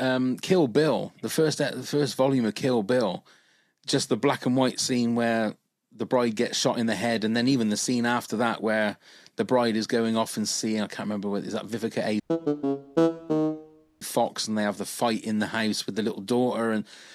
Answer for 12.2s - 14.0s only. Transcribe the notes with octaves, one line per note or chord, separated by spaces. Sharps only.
E3
D3
C#3
E3
D#3